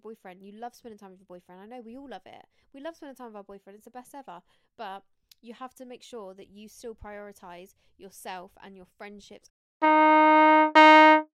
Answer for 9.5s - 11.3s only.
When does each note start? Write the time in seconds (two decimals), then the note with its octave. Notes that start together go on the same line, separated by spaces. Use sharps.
9.83 D#4
10.76 D#4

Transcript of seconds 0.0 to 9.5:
boyfriend. You love spending time with your boyfriend. I know we all love it. We love spending time with our boyfriend. It's the best ever. But you have to make sure that you still prioritize yourself and your friendships